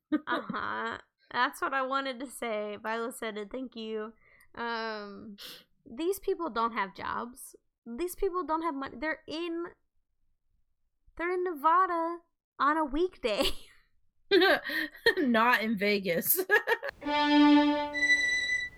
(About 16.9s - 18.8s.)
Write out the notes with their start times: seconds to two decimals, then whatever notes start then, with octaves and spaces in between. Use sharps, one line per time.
17.06 D4
17.97 B6